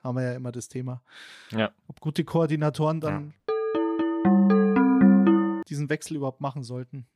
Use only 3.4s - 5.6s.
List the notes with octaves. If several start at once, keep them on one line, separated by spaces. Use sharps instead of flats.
A4
E4
E4
G3
A4
C4
G3
E4